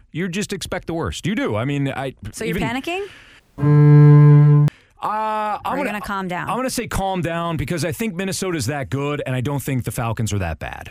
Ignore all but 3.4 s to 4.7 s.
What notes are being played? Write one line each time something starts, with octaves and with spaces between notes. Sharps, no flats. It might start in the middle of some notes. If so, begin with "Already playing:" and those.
D3